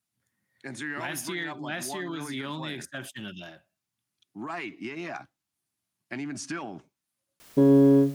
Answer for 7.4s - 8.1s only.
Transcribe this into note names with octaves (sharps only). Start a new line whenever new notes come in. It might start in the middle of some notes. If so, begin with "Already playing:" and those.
C#3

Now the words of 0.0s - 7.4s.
and so you're always last bringing year. up, like, last year was really the only player. exception of that. right yeah yeah and even still